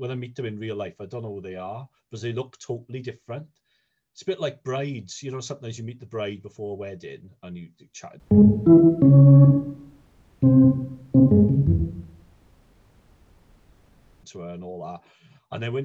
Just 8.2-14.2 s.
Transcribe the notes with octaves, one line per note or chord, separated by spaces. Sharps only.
G#2 G#3
E3 E4
C#3 C#4
C3 C4
C3 C4
G#2 G#3
C#3
E2 E3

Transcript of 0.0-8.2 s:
when I meet them in real life, I don't know who they are because they look totally different. It's a bit like brides, you know, sometimes you meet the bride before a wedding and you chatting